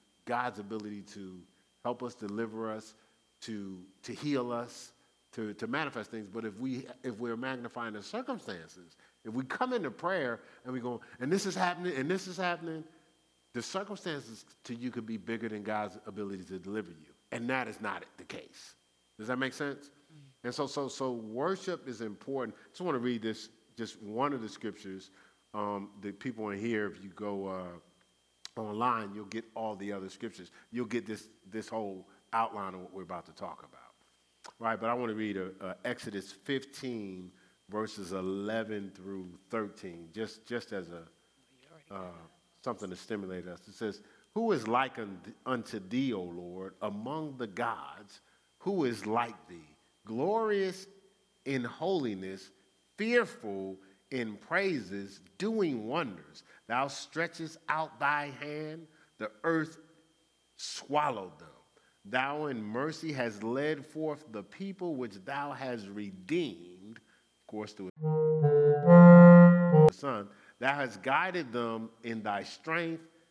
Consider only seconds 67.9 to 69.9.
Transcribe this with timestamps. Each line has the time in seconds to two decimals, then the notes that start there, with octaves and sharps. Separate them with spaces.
67.99 D#3
68.41 D3
68.85 F3
69.72 D#3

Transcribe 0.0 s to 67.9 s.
God's ability to help us, deliver us, to, to heal us, to, to manifest things. But if, we, if we're magnifying the circumstances, if we come into prayer and we go, and this is happening, and this is happening, the circumstances to you could be bigger than God's ability to deliver you. And that is not the case. Does that make sense? And so, so, so worship is important. I just want to read this, just one of the scriptures um, people in here, if you go uh, online, you'll get all the other scriptures. You'll get this, this whole outline of what we're about to talk about. Right, but I want to read uh, uh, Exodus 15, verses 11 through 13, just, just as a, uh, something to stimulate us. It says, Who is like unto thee, O Lord, among the gods? Who is like thee? Glorious in holiness, fearful in praises, doing wonders. Thou stretchest out thy hand, the earth swallowed them. Thou in mercy hast led forth the people which thou hast redeemed, of course, to